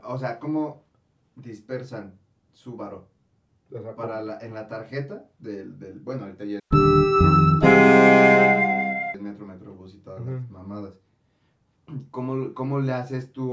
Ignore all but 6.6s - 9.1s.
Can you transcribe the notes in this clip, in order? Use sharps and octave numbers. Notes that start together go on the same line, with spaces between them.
D#1 D3 G4 E6
F2 D#3
C3 E3 G3 G#3 C4 F5 F#5